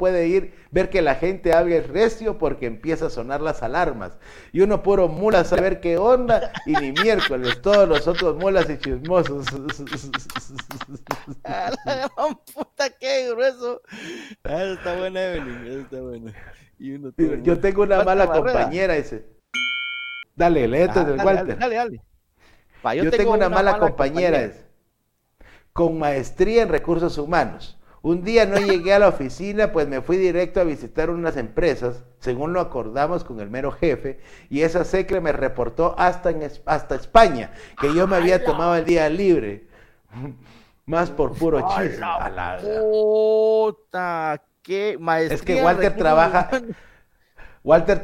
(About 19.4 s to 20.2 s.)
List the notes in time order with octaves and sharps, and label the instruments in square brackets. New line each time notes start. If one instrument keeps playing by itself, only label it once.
[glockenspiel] F6 C#7 D7 F#7 G7